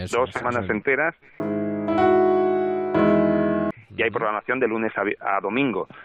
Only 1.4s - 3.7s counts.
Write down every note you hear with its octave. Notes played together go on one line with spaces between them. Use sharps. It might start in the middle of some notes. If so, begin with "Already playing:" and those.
Already playing: G#2 D#3 G#3 E4 G#4
E4
F#4
E2 D#3 G#3 E4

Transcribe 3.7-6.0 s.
y hay programación de lunes a, domingo.